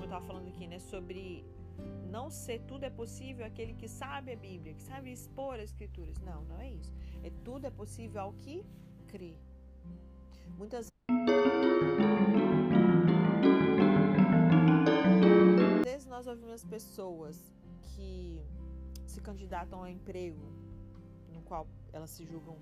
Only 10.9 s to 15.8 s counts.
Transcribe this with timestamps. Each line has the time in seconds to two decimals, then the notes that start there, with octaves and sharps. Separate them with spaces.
11.09 B3
11.27 E4 G#4 C#5
11.45 C4
11.63 F4 G#4
11.81 D#3
11.98 G#3 C4 E4 A4
12.17 G3
12.34 B3 D4 F#4
12.52 D#3
12.71 F#3 A3 C4 F4
12.89 E3
13.07 G3 C4 E4 G4
13.25 A3
13.43 C#4 F#4 A4
13.61 D#3
13.78 G3 B3 D4 G4
13.96 D#3
14.15 F#3 B3
14.32 E3
14.50 G3 C4 D#4
14.68 C#4
14.86 E4 A4 D5
15.04 F#3
15.22 A3 D4 F4 G#4
15.40 F#3
15.58 A#3 D#4 G4 B4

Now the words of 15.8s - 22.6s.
vezes nós ouvimos pessoas que se candidatam ao emprego no qual elas se julgam